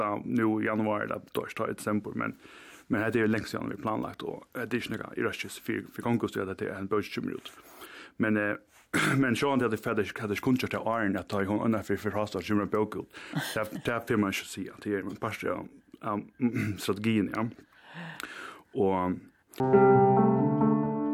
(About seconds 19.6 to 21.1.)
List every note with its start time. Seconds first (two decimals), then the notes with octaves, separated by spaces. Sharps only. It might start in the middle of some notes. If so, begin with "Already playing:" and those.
Already playing: C3
19.73 G3
19.95 C3
20.17 A3
20.38 D3
20.61 A3
20.83 D4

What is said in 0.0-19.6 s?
da, nå i januar, eller da, i desember, men Men det er lengst siden vi planlagt, og det er ikke noe i røstkjøs for for kongos til at det er en bøys bøtjum ut. Men eh, men sjón at det fæðis kaðis kuntur til iron at jeg hun under for for annar fyrir hasta bøk ut, det er fyrir man ikke sjá at er en pastar av strategien ja. Og